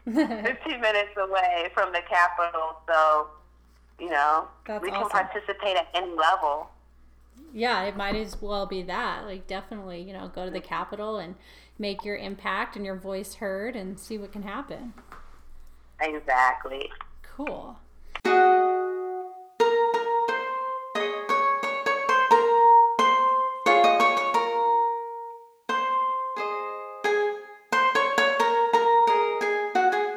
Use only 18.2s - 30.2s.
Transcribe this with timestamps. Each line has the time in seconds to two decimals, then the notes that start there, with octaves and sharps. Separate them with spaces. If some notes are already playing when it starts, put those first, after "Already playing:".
18.25 F#4 G#4 D#5 F#5
19.60 A#4 A#5
19.94 A#4 A#5
20.28 C5 C6
20.95 G#4 C#5 D#5 D#6
21.29 C#5 C#6
21.63 C#5 C#6
21.86 C#5 C#6
22.09 C5 C6
22.31 A#4 A#5
22.99 C5 C6
23.66 F4 G#4 C#5 C#6
23.84 D#5 D#6
24.00 C#5 C#6
24.17 C#5 C#6
24.34 A#4 A#5
25.69 C5 C6
26.36 G#4 C5 D#5
27.04 G#4 G#5
27.72 C5 C6
27.95 C#5 C#6
28.18 C#5 C#6
28.39 A#4 A#5
28.73 A#4 A#5
29.07 G#4 A#4 D#5 A#5
29.41 G#4 G#5
29.75 F#4 F#5
29.92 G#4 G#5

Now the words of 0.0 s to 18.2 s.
15 minutes away from the Capitol, so you know That's we awesome. can participate at any level. Yeah, it might as well be that. Like, definitely, you know, go to the Capitol and make your impact and your voice heard and see what can happen. Exactly. Cool.